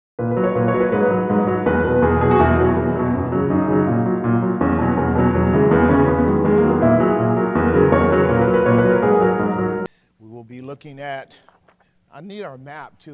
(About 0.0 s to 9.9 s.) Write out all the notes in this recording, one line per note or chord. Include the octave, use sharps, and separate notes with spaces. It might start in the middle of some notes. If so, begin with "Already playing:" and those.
A#2 B4
B4
F#3
C#5
A#2 B4
C#5
F#3
B4
G#2 B4
F#3
G#2
F#3
E2 B4
B2 F#3 B4
E2 G#4
B2 F#3 G#4
F#4
E2 E4
B2 F#3
E2
B2 F#3
F#2
C#3 F#3
F#2 D#4
C#3 F#3
A#2
F#3
A#2
F#3
E2 C#4
B2 F#3
E2
B2 F#3
E2 F#3
C#3 E3 G#3
E2 B3
C#3 E3 C#4
E2 B3
D#3 F#3 G#3
E2 G#3
A#3
D#3 F#3
B3
A#2 E4
F#3 G#4
A#2 G#4
F#3 A#4
E2 B4
C#3 F#3 A#4
E2 C#5
C#3 F#3 B4
A#2 A#4
B4
F#3
B4
A#2 C#5
B4
F#3
A#4
G#2 G#4
F#3 A#4
G#2 A#4
F#3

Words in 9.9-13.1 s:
We will be looking at, I need our map too.